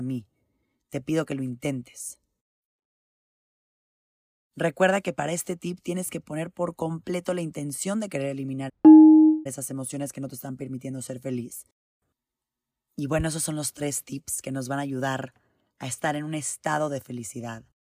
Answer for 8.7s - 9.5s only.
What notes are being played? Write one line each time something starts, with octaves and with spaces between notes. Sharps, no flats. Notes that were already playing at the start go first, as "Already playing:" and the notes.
D#4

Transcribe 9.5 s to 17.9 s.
esas emociones que no te están permitiendo ser feliz. Y bueno, esos son los tres tips que nos van a ayudar a estar en un estado de felicidad.